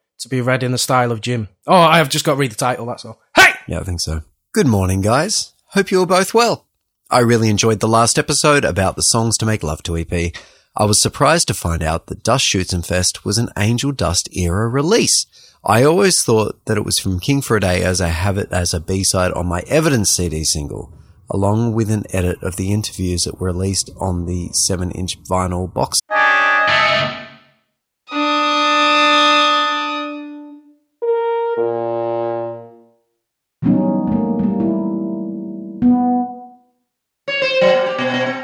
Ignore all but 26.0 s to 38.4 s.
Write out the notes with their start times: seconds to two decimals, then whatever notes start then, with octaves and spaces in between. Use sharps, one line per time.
26.11 C#4 D4 G4 D#5 G#5
26.69 C#2 A3 E5
28.12 D4 D#6
31.03 A#4
31.58 A#2
33.62 E3 F#3 G3 B3 C#4 D#4
34.07 A3 A#3
34.39 G3 A#3
34.60 E4
35.82 B3
37.28 C#5
37.42 C5
37.61 F#3
37.74 A#3
37.86 G4
37.98 B2
38.14 B2
38.26 C4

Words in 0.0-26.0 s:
To be read in the style of Jim. Oh, I have just got to read the title, that's all. Hey! Yeah, I think so. Good morning, guys. Hope you are both well. I really enjoyed the last episode about the Songs to Make Love to EP. I was surprised to find out that Das Schützenfest was an Angel Dust era release. I always thought that it was from King for a Day as I have it as a B-side on my Evidence CD single, along with an edit of the interviews that were released on the 7-inch vinyl box